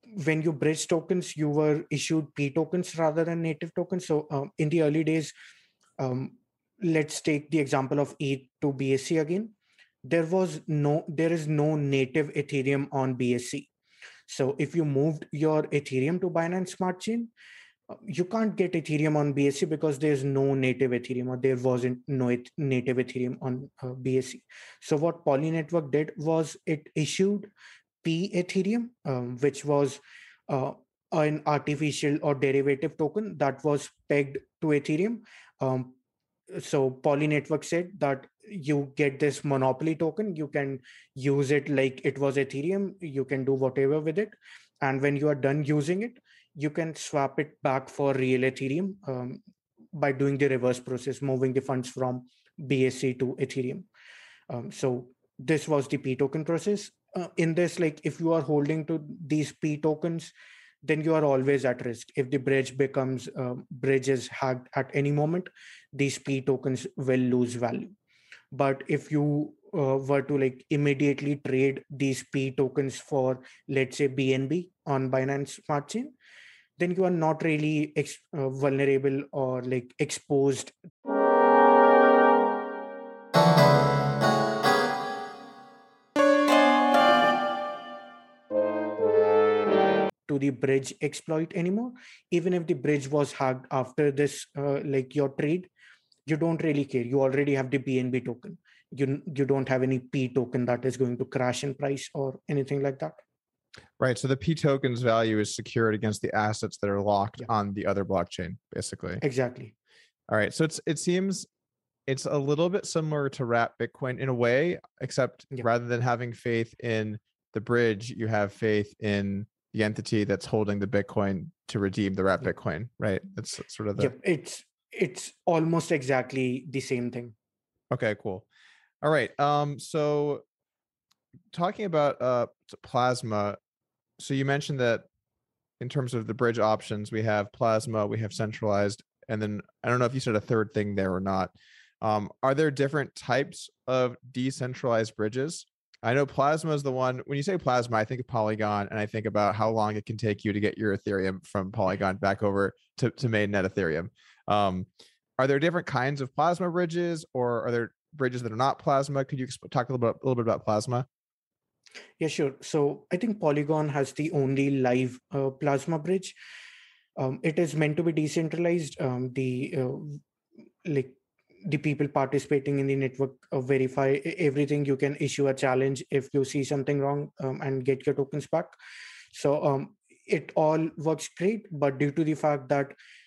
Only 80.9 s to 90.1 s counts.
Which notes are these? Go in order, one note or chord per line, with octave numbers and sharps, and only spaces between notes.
G#3 B3 C#4 G4 A#4
D3 E3 F3 A#3 F#4 A4
C#2 D3 B3 E4 B4 C5
A2 G#3 F#4
A#3 B3 C#4 G4 G#4
D4 C#5
B3 C5 D5 D#5 F#5 G#5
D5 F5 G5
A2 D#4 C5
G#2 A4
D#2 A2 D#3 G3 G4